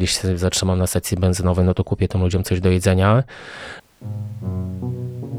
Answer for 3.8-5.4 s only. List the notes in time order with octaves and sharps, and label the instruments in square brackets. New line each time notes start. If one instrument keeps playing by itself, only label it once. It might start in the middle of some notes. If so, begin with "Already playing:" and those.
[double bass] G#2 [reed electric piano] B2
[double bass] F#2 [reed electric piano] A#2
[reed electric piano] B2
A#2 C#3